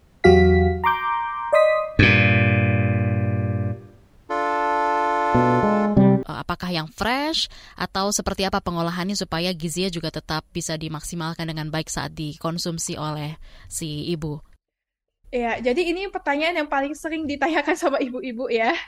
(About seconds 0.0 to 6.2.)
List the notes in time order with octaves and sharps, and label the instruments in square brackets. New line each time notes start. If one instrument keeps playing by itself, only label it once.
[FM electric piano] E2 F#3 F#4 G4 F5 B6
A#5 C6 D6 G6
D5 D#5 C6 D#6 B6
[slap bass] G2 A#2
[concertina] D4 F4 A4
[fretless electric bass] B2
G#3
C3 G3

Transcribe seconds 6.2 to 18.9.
Eh, apakah yang fresh atau seperti apa pengolahannya supaya gizinya juga tetap bisa dimaksimalkan dengan baik saat dikonsumsi oleh si ibu? Ya, jadi ini pertanyaan yang paling sering ditanyakan sama ibu-ibu ya.